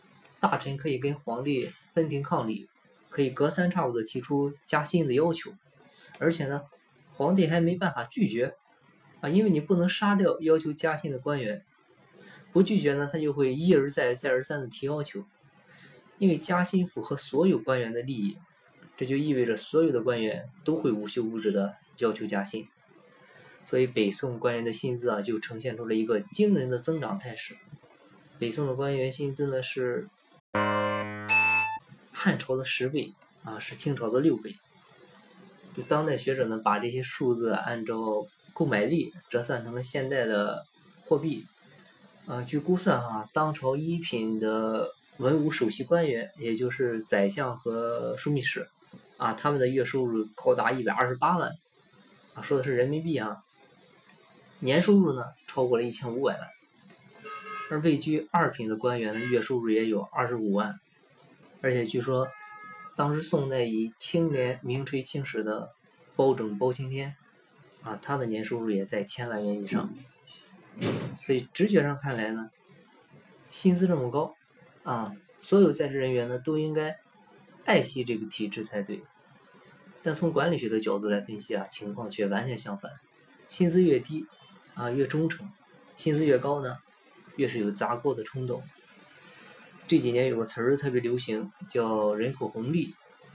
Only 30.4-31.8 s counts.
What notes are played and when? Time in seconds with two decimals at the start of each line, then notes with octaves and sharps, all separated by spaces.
30.55 G#2 C5 D5
31.29 A5 E7